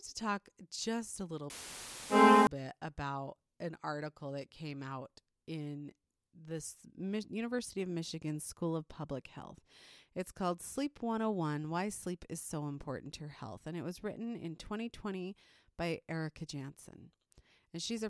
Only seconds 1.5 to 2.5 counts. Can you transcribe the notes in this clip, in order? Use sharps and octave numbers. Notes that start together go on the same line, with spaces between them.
G#3 A3 C4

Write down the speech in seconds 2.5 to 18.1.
bit about an article that came out in this Mi- University of Michigan School of Public Health. It's called Sleep 101 Why Sleep is So Important to Your Health. And it was written in 2020 by Erica Jansen. And she's a